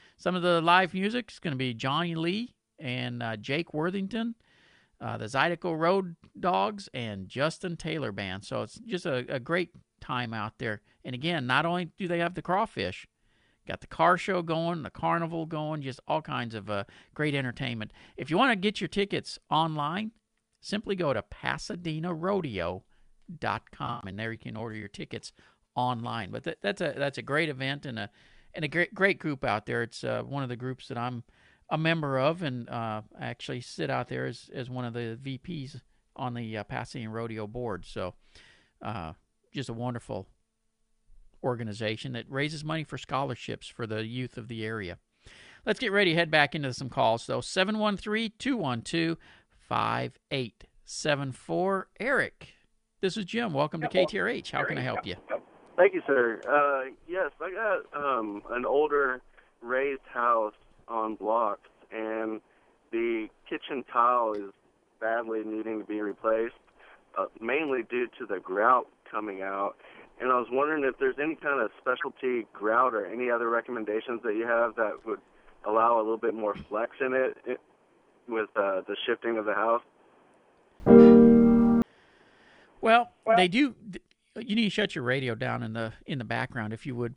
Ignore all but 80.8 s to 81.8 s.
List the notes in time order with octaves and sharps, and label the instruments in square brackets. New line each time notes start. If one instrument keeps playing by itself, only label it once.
[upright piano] D#3 G3 A#3